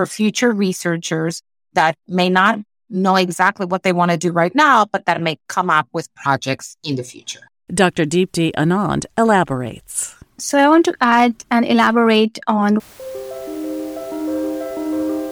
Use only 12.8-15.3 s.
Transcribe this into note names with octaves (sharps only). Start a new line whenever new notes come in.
C5
G4
E5
D#4
C5
G4
E5
D#4
C5
G4
E5
D#4
C5
G4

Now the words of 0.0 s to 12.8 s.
future researchers that may not know exactly what they want to do right now, but that may come up with projects in the future. Dr. Deepti Anand elaborates. So I want to add and elaborate on